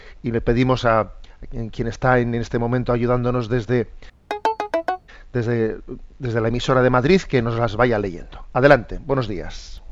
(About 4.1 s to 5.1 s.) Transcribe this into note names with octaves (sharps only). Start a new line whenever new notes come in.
G#4
A4
G#4
E4
F#4